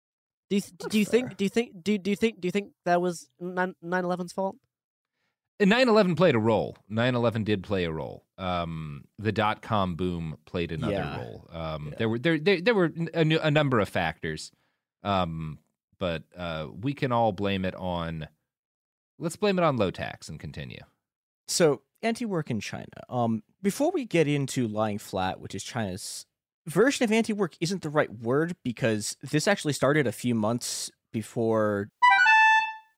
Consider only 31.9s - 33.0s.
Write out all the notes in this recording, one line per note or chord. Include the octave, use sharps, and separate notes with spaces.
B5
G5
F#6
A5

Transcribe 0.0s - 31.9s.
Do you, do you think do you think do, do you think do you think that was 9 9/11's fault? And 9/11 played a role. 9/11 did play a role. Um, the dot com boom played another Yeah. role. Um, There were there, there there were a, a number of factors, um, but uh, we can all blame it on. Let's blame it on Lowtax and continue. So anti-work in China. Um, before we get into lying flat, which is China's version of anti-work, isn't the right word because this actually started a few months before